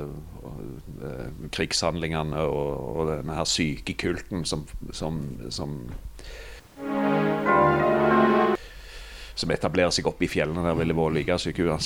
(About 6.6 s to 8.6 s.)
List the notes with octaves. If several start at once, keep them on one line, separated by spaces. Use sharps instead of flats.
D#3 G#3 C#4
D#2 D3 G3 F4 B4 F5
G#3 A3 F#4 D#5
C4